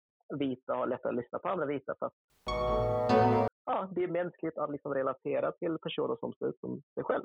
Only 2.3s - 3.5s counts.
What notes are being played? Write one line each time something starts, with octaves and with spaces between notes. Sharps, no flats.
G#1 B2 C#6
A2
A2 F#3 A3 B3
A#3